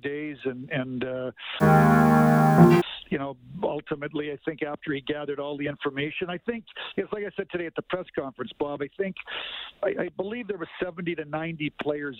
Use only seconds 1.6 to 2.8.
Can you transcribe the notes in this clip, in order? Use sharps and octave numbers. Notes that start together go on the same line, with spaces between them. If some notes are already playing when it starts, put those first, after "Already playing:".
Already playing: D#2 D#3 G#3
F3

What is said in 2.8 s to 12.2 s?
you know, ultimately, I think after he gathered all the information, I think it's like I said today at the press conference, Bob. I think I, I believe there were seventy to ninety players